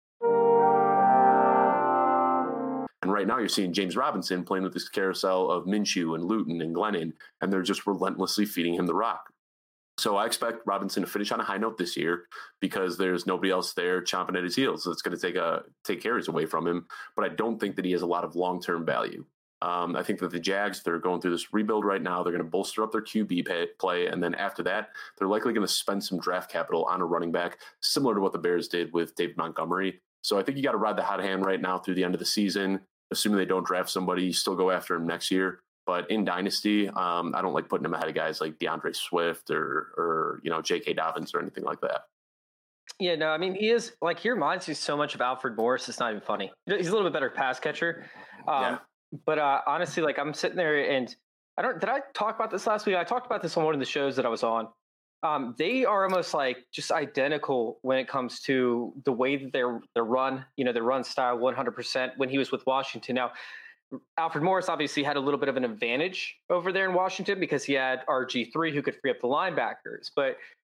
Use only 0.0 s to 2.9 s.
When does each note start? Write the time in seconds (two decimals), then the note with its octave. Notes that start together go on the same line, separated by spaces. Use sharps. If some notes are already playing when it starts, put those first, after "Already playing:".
0.22 D3 G3 A#3 A#4
0.58 G4
0.95 C3 G3 A#3
1.31 D4
1.69 C3 F3 C4
2.05 D4
2.42 D3 A#3 C4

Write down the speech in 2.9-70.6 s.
And right now you're seeing James Robinson playing with this carousel of Minshew and Luton and Glennon, and they're just relentlessly feeding him the rock. So I expect Robinson to finish on a high note this year because there's nobody else there chomping at his heels. It's going to take a take carries away from him. But I don't think that he has a lot of long term value. Um, I think that the Jags, they're going through this rebuild right now. They're going to bolster up their QB pay, play. And then after that, they're likely going to spend some draft capital on a running back, similar to what the Bears did with Dave Montgomery. So I think you got to ride the hot hand right now through the end of the season. Assuming they don't draft somebody, you still go after him next year. But in Dynasty, um, I don't like putting him ahead of guys like D'Andre Swift or, or you know, J.K. Dobbins or anything like that. Yeah, no, I mean he is like he reminds me so much of Alfred Morris. It's not even funny. He's a little bit better pass catcher. Um, yeah but uh, honestly, like I'm sitting there and I don't. Did I talk about this last week? I talked about this on one of the shows that I was on. Um, they are almost like just identical when it comes to the way that they're they're run. You know, their run style, 100. percent When he was with Washington, now Alfred Morris obviously had a little bit of an advantage over there in Washington because he had RG three who could free up the linebackers, but